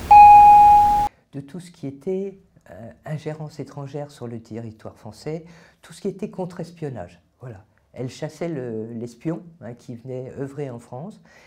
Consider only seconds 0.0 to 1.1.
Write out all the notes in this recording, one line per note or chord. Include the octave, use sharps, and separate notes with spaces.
G#5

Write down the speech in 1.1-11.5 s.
de tout ce qui était euh, ingérence étrangère sur le territoire français, tout ce qui était contre-espionnage. Voilà. Elle chassait l'espion hein, qui venait œuvrer en France.